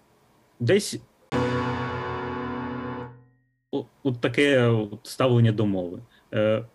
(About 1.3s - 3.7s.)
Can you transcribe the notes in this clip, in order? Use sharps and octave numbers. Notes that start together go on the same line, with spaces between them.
F1 F#2 B2 B4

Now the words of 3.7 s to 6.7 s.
от таке ставлення до мови. Е,